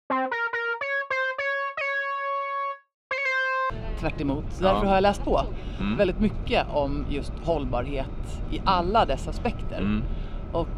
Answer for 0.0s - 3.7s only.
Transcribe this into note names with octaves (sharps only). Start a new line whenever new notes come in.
C4
A#4
A#4
C#5
C5
C#5
D#5
C#5
C5
C#5
C5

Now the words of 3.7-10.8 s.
tvärt emot. Så Ja. därför har jag läst på Mm. väldigt mycket om just hållbarhet i alla dess aspekter. mm. Och